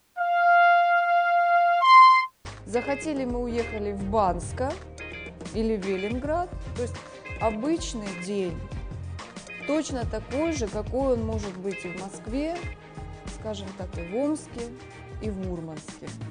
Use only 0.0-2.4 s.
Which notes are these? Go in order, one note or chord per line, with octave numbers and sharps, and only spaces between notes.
F5
C6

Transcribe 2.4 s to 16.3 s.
Захотели, мы уехали в Банска или Велинград. То есть обычный день точно такой же, какой он может быть и в Москве, скажем так, и в Омске, и в Мурманске.